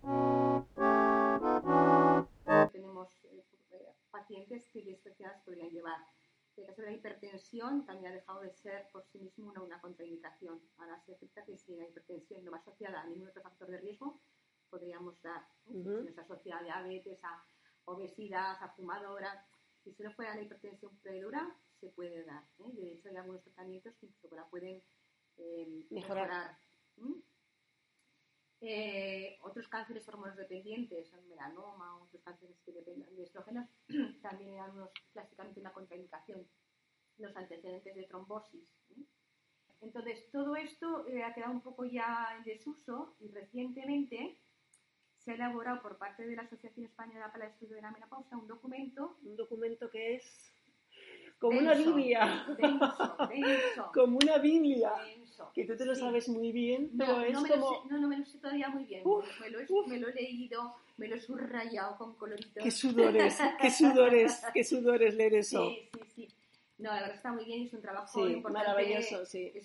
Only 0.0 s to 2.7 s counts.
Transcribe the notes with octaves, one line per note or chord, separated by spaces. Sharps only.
B2 C#4
A3 C#4 G4 C#5
B3 D#4 F4 A4
E3 C#4 D4 F#4
D#3 G#3 D#4 C#5 D#5 A5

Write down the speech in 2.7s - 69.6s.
tenemos eh, pacientes que especiales podrían llevar. En el caso de la hipertensión también ha dejado de ser por sí mismo una, una contraindicación. Ahora se acepta que si la hipertensión no va asociada a ningún otro factor de riesgo, podríamos dar. Si no es asociada a diabetes, a obesidad, a fumadora, si solo fuera la hipertensión predura, se puede dar. ¿eh? De hecho, hay algunos tratamientos que incluso la pueden eh, mejorar. Eh, otros cánceres hormonodependientes, el melanoma, otros cánceres que dependen de estrógenos, también hay algunos clásicamente una contraindicación, los antecedentes de trombosis. Entonces, todo esto ha quedado un poco ya en desuso y recientemente se ha elaborado por parte de la Asociación Española para el Estudio de la Menopausa un documento. Un documento que es como una Biblia. como una Biblia. Que tú te lo sabes muy bien, no, pero es no me como... Lo sé, no, no me lo sé todavía muy bien. me, lo he, me, lo he, leído, me lo he subrayado con coloritos. Qué sudores, qué sudores, qué sudores leer eso. Sí, sí, sí. No, la verdad está muy bien y es un trabajo sí, importante. Maravilloso, sí. Es